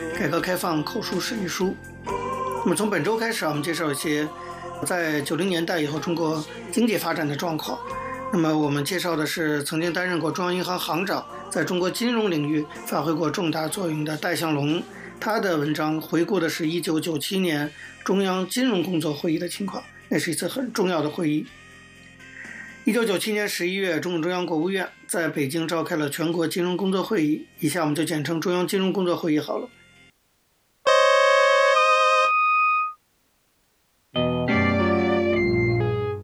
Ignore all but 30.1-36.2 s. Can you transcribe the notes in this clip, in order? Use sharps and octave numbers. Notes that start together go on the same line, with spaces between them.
C5 C#5 D#5
D#6
E2 B2 D#5
F#2 A3 C#4 G4 D5 C7
F#3 F4
A#1 G2 C7
G#4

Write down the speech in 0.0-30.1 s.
《改革开放口述史》一书。那么从本周开始啊，我们介绍一些在九零年代以后中国经济发展的状况。那么我们介绍的是曾经担任过中央银行行长，在中国金融领域发挥过重大作用的戴相龙。他的文章回顾的是一九九七年中央金融工作会议的情况，那是一次很重要的会议。一九九七年十一月，中共中央国务院在北京召开了全国金融工作会议，以下我们就简称中央金融工作会议好了。